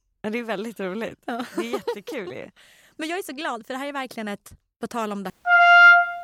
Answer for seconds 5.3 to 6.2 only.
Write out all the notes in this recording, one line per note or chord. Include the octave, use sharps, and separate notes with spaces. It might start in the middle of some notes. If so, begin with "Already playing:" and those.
F5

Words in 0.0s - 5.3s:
Ja, det är väldigt roligt. Ja. Det är jättekul. Men jag är så glad för det här är verkligen ett, på tal om det